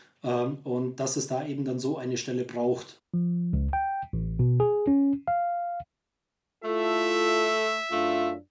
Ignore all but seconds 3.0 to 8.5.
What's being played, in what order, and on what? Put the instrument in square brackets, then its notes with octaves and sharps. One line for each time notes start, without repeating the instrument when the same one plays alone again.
[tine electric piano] F3
C#2
G5
A1
B2
G#4
C#4
F5
[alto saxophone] A3 [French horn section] E4 F4 [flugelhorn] A4 [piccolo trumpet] E5
[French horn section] F#2 D4 [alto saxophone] A3 [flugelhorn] F4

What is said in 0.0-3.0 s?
Ähm, und dass es da eben dann so eine Stelle braucht.